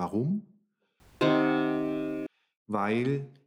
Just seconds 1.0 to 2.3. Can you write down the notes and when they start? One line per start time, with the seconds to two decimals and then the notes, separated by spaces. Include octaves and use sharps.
1.21 C3 D#3 C5 F#5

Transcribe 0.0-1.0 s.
Warum?